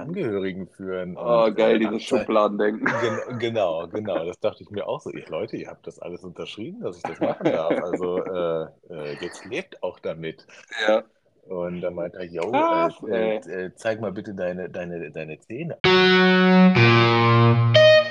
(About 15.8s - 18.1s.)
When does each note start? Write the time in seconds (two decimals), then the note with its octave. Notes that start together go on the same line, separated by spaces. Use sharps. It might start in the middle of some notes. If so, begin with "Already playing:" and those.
15.85 F#3
16.76 A#2
17.76 D#5